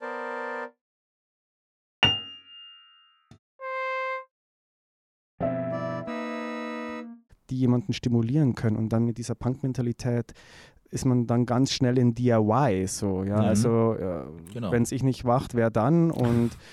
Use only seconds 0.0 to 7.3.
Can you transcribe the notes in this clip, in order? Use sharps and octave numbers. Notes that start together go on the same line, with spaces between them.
B3 A#4 C5 D5 A5
F7
C5
G2 B2 F3 C4 E5
E4 D5
A#3 D#4 B4 E6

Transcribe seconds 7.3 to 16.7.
die jemanden stimulieren können und dann mit dieser Punk-Mentalität ist man dann ganz schnell in DIY so, ja, Mhm. also äh, Genau. wenn es ich nicht wacht, wer dann und